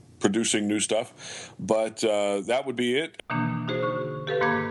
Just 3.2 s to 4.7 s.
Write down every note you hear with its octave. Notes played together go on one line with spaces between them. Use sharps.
B2 D#3 E3 A#3 D4
D#4 F#4 G#4 C5
D3 C#6
G4 A4 B4 F5
G#2 D#3 A#3 B5 D6 G#6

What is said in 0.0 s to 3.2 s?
producing new stuff. But uh, that would be it.